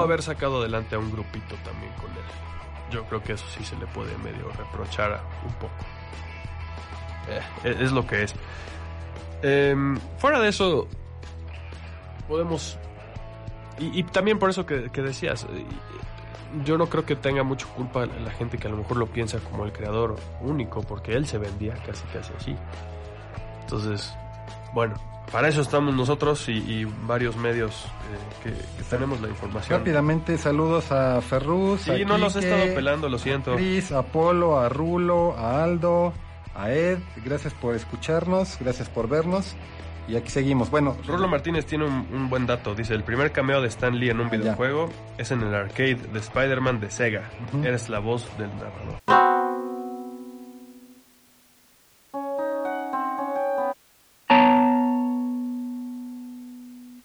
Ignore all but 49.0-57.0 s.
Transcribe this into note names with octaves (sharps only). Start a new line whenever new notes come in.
B3 C4 F#4
C#4
D#4
F#5
C4
C#4
G5
B3
B3 C#5 A5 A#5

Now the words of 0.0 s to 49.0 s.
haber sacado adelante a un grupito también con él. Yo creo que eso sí se le puede medio reprochar un poco. Eh, es, lo que es. Em, fuera de eso, podemos... Y, y también por eso que, que decías, eh, yo no creo que tenga mucho culpa la gente que a lo mejor lo piensa como el creador único, porque él se vendía casi casi así. Entonces, bueno, para eso estamos nosotros y, y varios medios eh, que, que tenemos la información. rápidamente saludos a Ferruz Sí, no los he estado pelando, lo siento. A Cris, a Polo, a Rulo, a Aldo, a Ed. Gracias por escucharnos, gracias por vernos. Y aquí seguimos. Bueno, Rulo Martínez tiene un, un buen dato. Dice, el primer cameo de Stan Lee en un Ah, ya. videojuego es en el arcade de Spider-Man de Sega. Eres la voz del narrador.